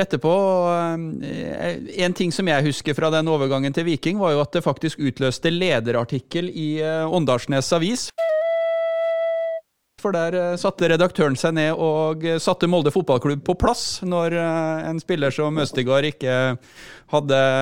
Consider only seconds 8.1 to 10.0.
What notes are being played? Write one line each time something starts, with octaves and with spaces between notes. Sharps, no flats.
E5
D#5
E5